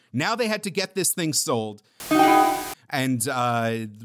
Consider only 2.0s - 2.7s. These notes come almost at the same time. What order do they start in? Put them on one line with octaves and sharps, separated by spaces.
D#4 F#4 G5 G#4 E4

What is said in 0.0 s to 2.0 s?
Now they had to get this thing sold.